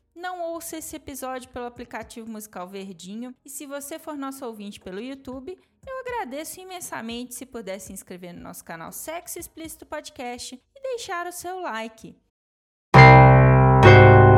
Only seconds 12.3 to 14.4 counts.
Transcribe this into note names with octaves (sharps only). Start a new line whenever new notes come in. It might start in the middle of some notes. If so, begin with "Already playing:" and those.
C2 C4 C7
G#2 F#4 C5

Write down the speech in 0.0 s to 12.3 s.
não ouça esse episódio pelo aplicativo musical Verdinho. E se você for nosso ouvinte pelo YouTube, eu agradeço imensamente se puder se inscrever no nosso canal Sexo Explícito Podcast e deixar o seu like.